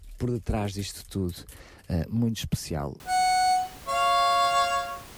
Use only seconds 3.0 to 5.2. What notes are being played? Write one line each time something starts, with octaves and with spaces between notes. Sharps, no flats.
F#5
C#5 F5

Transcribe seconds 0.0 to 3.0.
por detrás disto tudo, eh, muito especial.